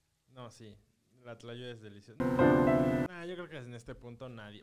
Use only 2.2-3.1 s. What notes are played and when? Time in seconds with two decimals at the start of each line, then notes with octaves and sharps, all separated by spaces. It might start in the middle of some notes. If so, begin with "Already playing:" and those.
Already playing: D2 C3 F3 B3 C5
2.39 D2 C3 F3 B3 D4 C5
2.67 E5